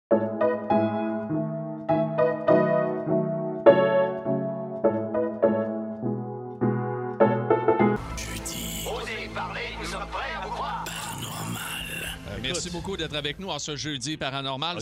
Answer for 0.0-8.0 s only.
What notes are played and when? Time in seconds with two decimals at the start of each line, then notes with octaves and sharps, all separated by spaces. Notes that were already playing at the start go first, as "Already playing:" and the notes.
0.11 A2 G#3 A4 C#5
0.41 B4 D#5
0.70 A2 G#3 E5 G#5
1.29 D#3 A3
1.89 D#3 A3 E5 G#5
2.18 B4 D#5
2.47 D#3 F#3 A3 B4 D#5
3.06 D#3 F#3 A3
3.66 C#3 F#3 A3 A4 C#5
4.25 C#3 F#3 A3
4.83 A2 G#3 A4 C#5
5.14 B4 D#5
5.43 A2 G#3 A4 C#5
6.02 B2 G#3
6.61 B2 G#3
7.20 G#3 A4 C#5
7.25 B2
7.50 A4
7.68 A4
7.79 B2 G#3 G#4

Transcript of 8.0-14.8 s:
Jeudi. Osez parler, nous sommes prêts à vous croire Euh, merci beaucoup d'être avec nous en ce jeudi paranormal.